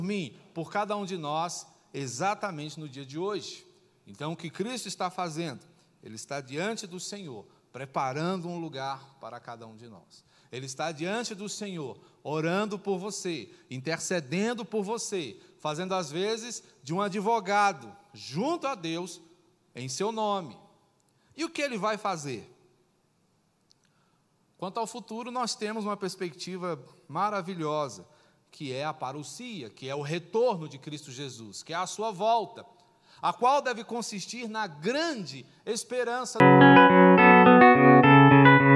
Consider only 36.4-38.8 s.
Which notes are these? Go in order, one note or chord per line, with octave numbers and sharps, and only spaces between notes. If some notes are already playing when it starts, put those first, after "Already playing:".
Already playing: C#3 F#3 B4
C#4
B4
F#3
B3 A4
B3
F#4
C#3
C#3 A4
C#3
B4
C#3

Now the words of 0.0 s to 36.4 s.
mim, por cada um de nós, exatamente no dia de hoje. Então, o que Cristo está fazendo? Ele está diante do Senhor, preparando um lugar para cada um de nós. Ele está diante do Senhor, orando por você, intercedendo por você, fazendo às vezes de um advogado junto a Deus em seu nome. E o que ele vai fazer? Quanto ao futuro, nós temos uma perspectiva maravilhosa que é a parousia, que é o retorno de Cristo Jesus, que é a sua volta, a qual deve consistir na grande esperança